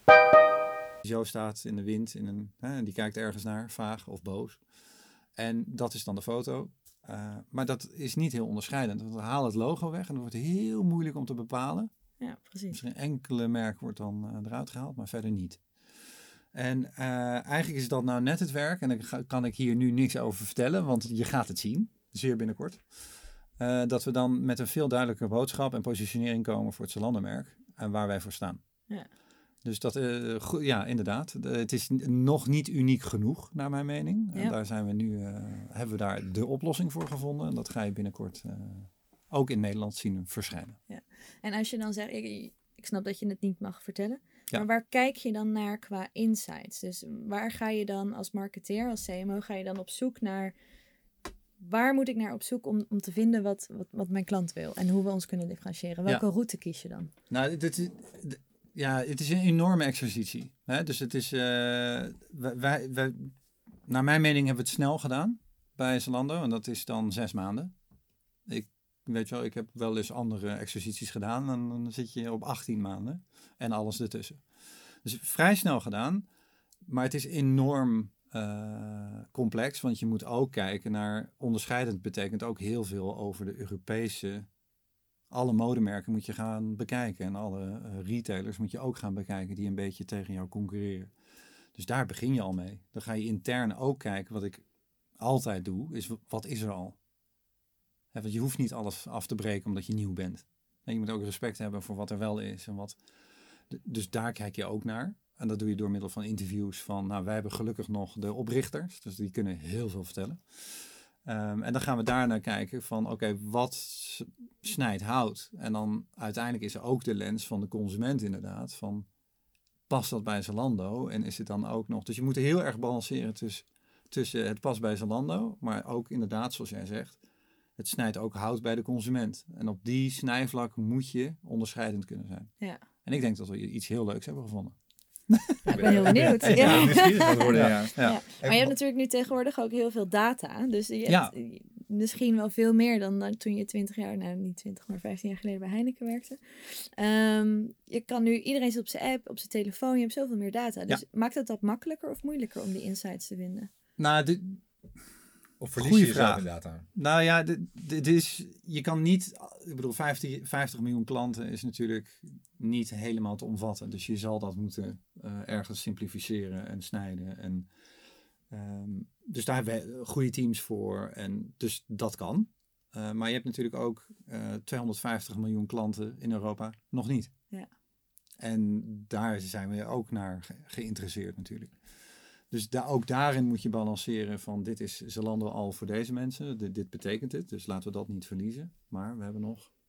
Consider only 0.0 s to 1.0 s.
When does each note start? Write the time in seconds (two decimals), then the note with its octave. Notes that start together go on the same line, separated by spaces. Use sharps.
0.08 B4 D#5 G5
0.33 D#5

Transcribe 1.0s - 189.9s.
zo staat in de wind, in een, hè, die kijkt ergens naar, vaag of boos. En dat is dan de foto. Uh, maar dat is niet heel onderscheidend. Want we halen het logo weg en het wordt heel moeilijk om te bepalen. Ja, precies. Misschien enkele merk wordt dan uh, eruit gehaald, maar verder niet. En uh, eigenlijk is dat nou net het werk. En daar kan ik hier nu niks over vertellen, want je gaat het zien, zeer binnenkort. Dat we dan met een veel duidelijker boodschap en positionering komen voor het Zalando-merk. En waar wij voor staan. Ja. Dus dat, uh, ja, inderdaad. De, het is nog niet uniek genoeg, naar mijn mening. Ja. En daar zijn we nu, uh, hebben we daar de oplossing voor gevonden. En dat ga je binnenkort uh, ook in Nederland zien verschijnen. Ja. En als je dan zegt, ik, ik snap dat je het niet mag vertellen. Ja. Maar waar kijk je dan naar qua insights? Dus waar ga je dan als marketeer, als CMO, ga je dan op zoek naar... Waar moet ik naar op zoek om, om te vinden wat, wat, wat mijn klant wil? En hoe we ons kunnen differentiëren? Welke Ja. route kies je dan? Nou, dit is, ja, het is een enorme exercitie. Hè? Dus het is, eh, wij, naar mijn mening hebben we het snel gedaan bij Zalando. En dat is dan zes maanden. Ik weet wel, ik heb wel eens andere exercities gedaan. En dan zit je op 18 maanden en alles ertussen. Dus vrij snel gedaan. Maar het is enorm eh, complex. Want je moet ook kijken naar, onderscheidend betekent ook heel veel over de Europese alle modemerken moet je gaan bekijken. En alle uh, retailers moet je ook gaan bekijken die een beetje tegen jou concurreren. Dus daar begin je al mee. Dan ga je intern ook kijken. Wat ik altijd doe, is wat is er al? Hè, want je hoeft niet alles af te breken omdat je nieuw bent. En je moet ook respect hebben voor wat er wel is. En wat... Dus daar kijk je ook naar. En dat doe je door middel van interviews van, nou wij hebben gelukkig nog de oprichters. Dus die kunnen heel veel vertellen. Ehm, en dan gaan we daarnaar kijken van, oké, wat snijdt hout? En dan uiteindelijk is er ook de lens van de consument inderdaad. Van, past dat bij Zalando? En is het dan ook nog... Dus je moet heel erg balanceren tussen, tussen het past bij Zalando, maar ook inderdaad, zoals jij zegt, het snijdt ook hout bij de consument. En op die snijvlak moet je onderscheidend kunnen zijn. Ja. En ik denk dat we iets heel leuks hebben gevonden. Ik ben heel benieuwd. Ja, Ja. worden, ja. Ja. Ja. Maar je hebt natuurlijk nu tegenwoordig ook heel veel data. Dus je Ja. hebt misschien wel veel meer dan toen je 20 jaar, nou niet 20, maar 15 jaar geleden bij Heineken werkte. Ehm, je kan nu, iedereen zit op zijn app, op zijn telefoon, je hebt zoveel meer data. Dus maakt het dat makkelijker of moeilijker om die insights te vinden? Nou, dit, Of verlies Goeie je vraag. in data? nou ja, dit, dit is, je kan niet, ik bedoel, 50, 50 miljoen klanten is natuurlijk niet helemaal te omvatten. Dus je zal dat moeten eh, ergens simplificeren en snijden. En, ehm, dus daar hebben we goede teams voor. En dus dat kan. Eh, maar je hebt natuurlijk ook eh 250 miljoen klanten in Europa nog niet. Ja. En daar zijn we ook naar ge- geïnteresseerd natuurlijk. Dus da ook daarin moet je balanceren van dit is Zalando al voor deze mensen. Dit, dit betekent het, dus laten we dat niet verliezen. Maar we hebben nog